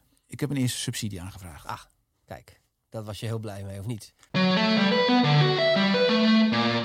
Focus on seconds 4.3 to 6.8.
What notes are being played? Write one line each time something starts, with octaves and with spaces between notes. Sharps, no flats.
F#3
A3
G3
B4
B3
D3
F#4
E5
G3
B4
A3
A#2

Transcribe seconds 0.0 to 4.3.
Ik heb een eerste subsidie aangevraagd. Ah, kijk. Dat was je heel blij mee, of niet?